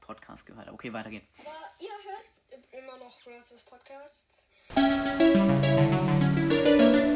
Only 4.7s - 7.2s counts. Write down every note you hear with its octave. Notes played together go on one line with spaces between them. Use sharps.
C#4 E5 G5
C#4
C#4
E4 C#5 E5
G3
C#3
E4 C#5 E5
D3
F#3
D3
C#4
E4
D4 A#4 C#5
D4 B4 D5
A#3 C#5 E5
D4